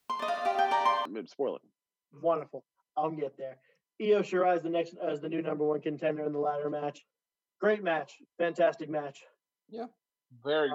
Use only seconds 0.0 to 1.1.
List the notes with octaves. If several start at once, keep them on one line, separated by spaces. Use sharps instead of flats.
C6
D5 D#5
F5
G4 F5
G5
D5 A#5
C6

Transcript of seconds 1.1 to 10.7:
but Spoil it. Wonderful. I'll get there. Io Shirai is the next as the new number one contender in the ladder match. Great match. Fantastic match. Yeah. Very good.